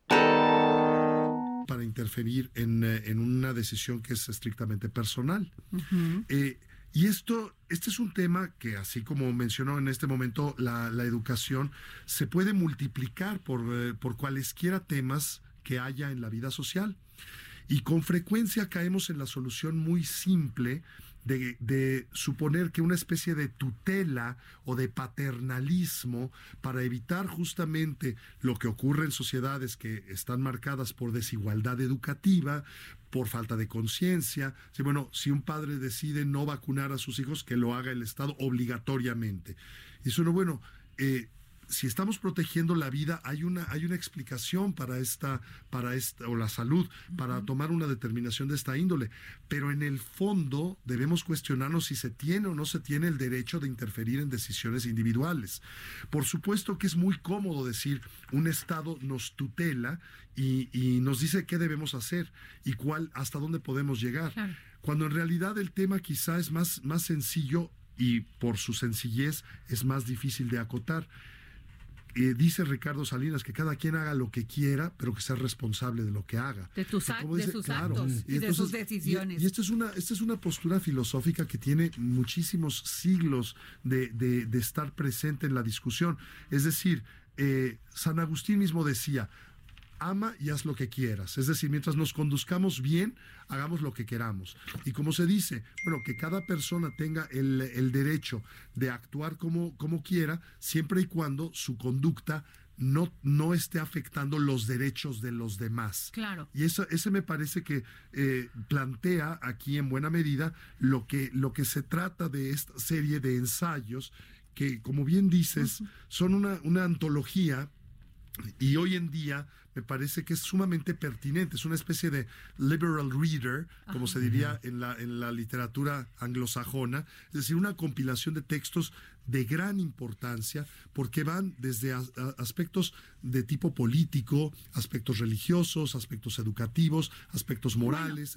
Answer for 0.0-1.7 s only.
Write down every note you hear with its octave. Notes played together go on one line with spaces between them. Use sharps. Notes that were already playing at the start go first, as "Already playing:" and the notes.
D#3 G3 B3 A4 F#5 A5 A#5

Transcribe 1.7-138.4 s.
para interferir en, eh, una decisión que es estrictamente personal. Eh, y esto, este es un tema que, así como mencionó en este momento la, educación, se puede multiplicar por, eh, por cualesquiera temas que haya en la vida social. Y con frecuencia caemos en la solución muy simple de, suponer que una especie de tutela o de paternalismo para evitar justamente lo que ocurre en sociedades que están marcadas por desigualdad educativa, por falta de conciencia. bueno, si un padre decide no vacunar a sus hijos, que lo haga el Estado obligatoriamente. Y eso no, bueno, eh, si estamos protegiendo la vida, hay una, hay una explicación para esta, para esta, o la salud, para tomar una determinación de esta índole. Pero en el fondo debemos cuestionarnos si se tiene o no se tiene el derecho de interferir en decisiones individuales. Por supuesto que es muy cómodo decir un Estado nos tutela y, nos dice qué debemos hacer y cuál, hasta dónde podemos llegar. Cuando en realidad el tema quizá es más, más sencillo y por su sencillez es más difícil de acotar. Eh, dice Ricardo Salinas que cada quien haga lo que quiera, pero que sea responsable de lo que haga. De, tus de sus actos y, de sus decisiones. Y, esta, es una, esta es una postura filosófica que tiene muchísimos siglos de, de, estar presente en la discusión. Es decir, eh, San Agustín mismo decía, ama y haz lo que quieras. Es decir, mientras nos conduzcamos bien, hagamos lo que queramos. Y como se dice, bueno, que cada persona tenga el, derecho de actuar como, como quiera, siempre y cuando su conducta no, no esté afectando los derechos de los demás. Claro. Y eso, ese me parece que eh, plantea aquí en buena medida lo que, lo que se trata de esta serie de ensayos que, como bien dices, son una, una antología y hoy en día me parece que es sumamente pertinente, es una especie de liberal reader, como se diría en la, en la literatura anglosajona, es decir, una compilación de textos de gran importancia porque van desde aspectos de tipo político, aspectos religiosos, aspectos educativos, aspectos morales,